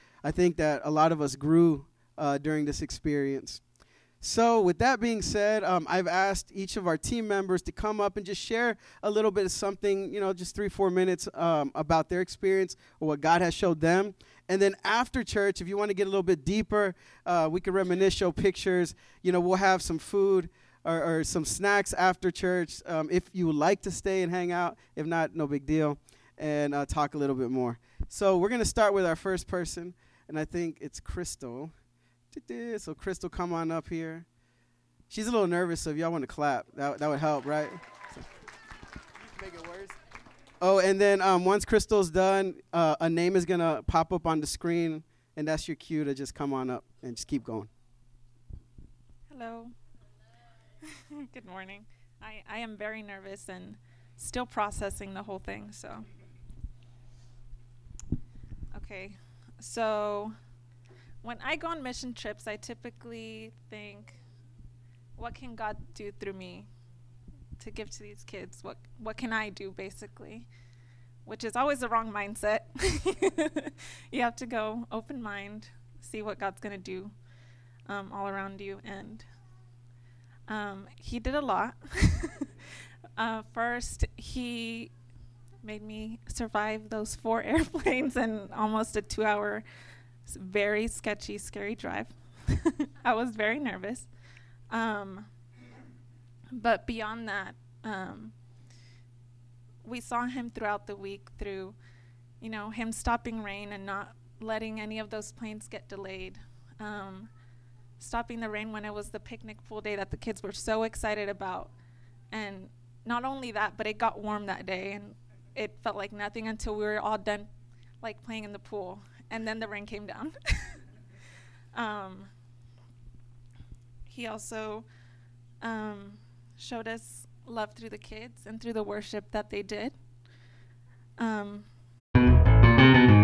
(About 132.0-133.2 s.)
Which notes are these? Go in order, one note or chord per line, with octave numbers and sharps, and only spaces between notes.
B2
D#1
A1
A#2
C3
B2
G#2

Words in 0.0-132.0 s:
I think that a lot of us grew uh, during this experience. So, with that being said, um, I've asked each of our team members to come up and just share a little bit of something, you know, just three, four minutes um, about their experience or what God has showed them. And then after church, if you want to get a little bit deeper, uh, we can reminisce, show pictures. You know, we'll have some food or, or some snacks after church um, if you would like to stay and hang out. If not, no big deal and uh, talk a little bit more. So we're going to start with our first person, and I think it's Crystal. So Crystal, come on up here. She's a little nervous, so if y'all want to clap, that, that would help, right? So make it worse. Oh, and then um, once Crystal's done, uh, a name is going to pop up on the screen, and that's your cue to just come on up and just keep going. Hello. Good morning. I, I am very nervous and still processing the whole thing, so. Okay, so when I go on mission trips, I typically think, what can God do through me to give to these kids? What what can I do basically? Which is always the wrong mindset. you have to go open mind, see what God's gonna do um, all around you, and um, He did a lot. uh, first, He made me survive those four airplanes and almost a two hour, very sketchy, scary drive. I was very nervous. Um, but beyond that, um, we saw him throughout the week through, you know, him stopping rain and not letting any of those planes get delayed. Um, stopping the rain when it was the picnic pool day that the kids were so excited about. And not only that, but it got warm that day, and it felt like nothing until we were all done, like playing in the pool, and then the rain came down. um, he also um, showed us love through the kids and through the worship that they did. Um,